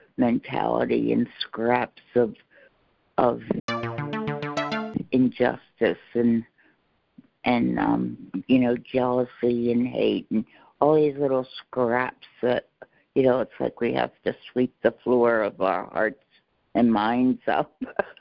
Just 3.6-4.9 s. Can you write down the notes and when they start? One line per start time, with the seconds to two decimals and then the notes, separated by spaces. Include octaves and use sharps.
3.68 A#2 D5
3.83 A#2
3.98 D3
4.13 A3
4.27 D3
4.42 D3
4.57 D3 E5
4.72 A3 F5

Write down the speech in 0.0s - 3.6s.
mentality and scraps of of